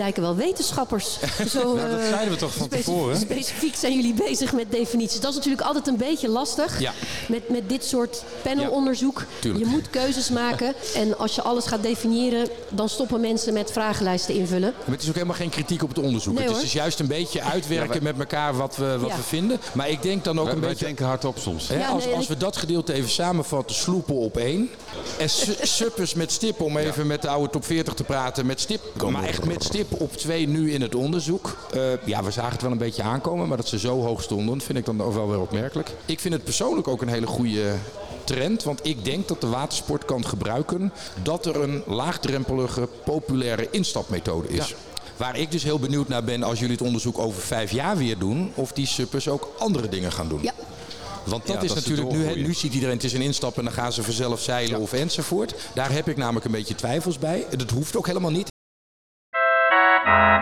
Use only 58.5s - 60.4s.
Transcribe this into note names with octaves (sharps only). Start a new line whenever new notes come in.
C5 E5
E4 C#5 F#5 A#5 B5 C#6
F2 G#3 E5 A#5 D#6